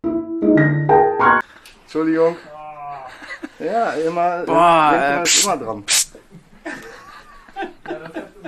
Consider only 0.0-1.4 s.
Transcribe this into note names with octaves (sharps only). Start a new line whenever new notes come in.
E4
G#3 D#4 E4
D3 A#6
G#4 A#4 G5 A5
A#5 C6 C#6 F6 F#6 G#6